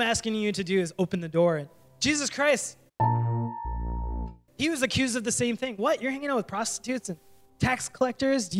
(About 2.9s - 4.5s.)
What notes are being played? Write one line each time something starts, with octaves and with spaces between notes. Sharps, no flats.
A#2 A5 A#5
A#1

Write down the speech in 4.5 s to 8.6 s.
he was accused of the same thing. What? You're hanging out with prostitutes and tax collectors? Do